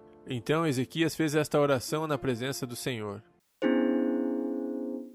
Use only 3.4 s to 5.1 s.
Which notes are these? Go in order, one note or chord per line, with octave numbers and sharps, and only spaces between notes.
B3 C#4 D4 E4 G#4 C5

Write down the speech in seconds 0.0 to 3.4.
Então Ezequias fez esta oração na presença do Senhor: